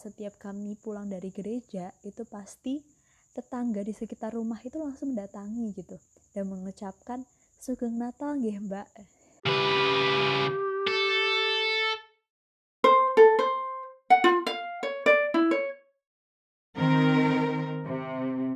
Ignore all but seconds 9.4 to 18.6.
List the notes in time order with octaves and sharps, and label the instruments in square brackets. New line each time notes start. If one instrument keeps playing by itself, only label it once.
[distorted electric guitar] C#3 B4 [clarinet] G4
[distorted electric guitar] A4
[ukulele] C5
A4
C5
F#5
F4
F5
C#5
D5
E4
C#5
[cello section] D#3 C4 A#4
C3